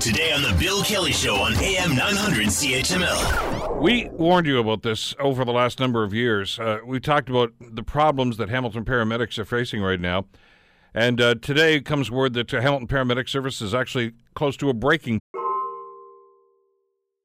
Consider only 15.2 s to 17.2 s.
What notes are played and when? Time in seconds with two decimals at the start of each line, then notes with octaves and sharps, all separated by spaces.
15.34 G4 A#4 A5 C6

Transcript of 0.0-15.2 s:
Today on The Bill Kelly Show on AM 900 CHML. We warned you about this over the last number of years. Uh, we talked about the problems that Hamilton paramedics are facing right now. And uh, today comes word that Hamilton Paramedic Service is actually close to a breaking